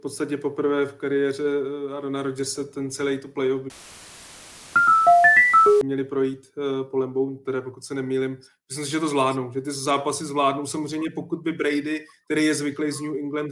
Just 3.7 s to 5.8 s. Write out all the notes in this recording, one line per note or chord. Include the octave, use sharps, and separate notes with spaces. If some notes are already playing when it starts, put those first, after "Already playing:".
F6
E6
F5
A6
B6
E6
G#4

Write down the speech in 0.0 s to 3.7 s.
podstatě poprvé v kariéře eh, Arona Rodgersa ten celý to playoff by